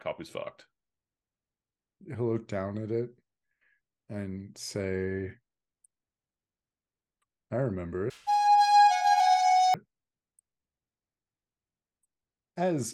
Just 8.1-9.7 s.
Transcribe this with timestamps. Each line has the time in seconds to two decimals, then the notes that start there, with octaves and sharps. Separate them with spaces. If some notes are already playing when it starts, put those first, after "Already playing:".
8.27 G#5
8.58 G#5
8.90 F#5
9.03 G#5
9.16 G#5
9.20 F#5